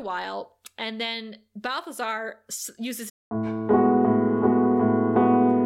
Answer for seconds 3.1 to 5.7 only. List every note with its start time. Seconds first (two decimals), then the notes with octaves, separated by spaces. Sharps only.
3.31 A2
3.69 G#3 B3 F#4
4.05 A2
4.42 G#3 B3 F#4
4.80 A2
5.15 G#3 B3 F#4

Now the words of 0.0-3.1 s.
a while, and then Balthazar uses